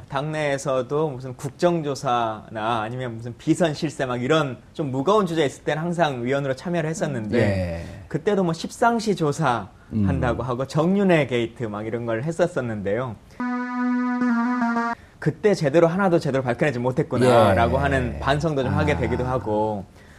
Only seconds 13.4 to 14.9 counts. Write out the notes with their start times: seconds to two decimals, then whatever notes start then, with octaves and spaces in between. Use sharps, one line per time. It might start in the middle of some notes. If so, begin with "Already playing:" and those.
Already playing: B3
14.21 B3
14.29 A#3
14.45 B3
14.61 A#3
14.76 A#3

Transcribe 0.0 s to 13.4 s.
당내에서도 무슨 국정조사나 아니면 무슨 비선 실세 막 이런 좀 무거운 주제 있을 때는 항상 위원으로 참여를 했었는데 예. 그때도 뭐 십상시 조사 음. 한다고 하고 정윤회 게이트 막 이런 걸 했었었는데요.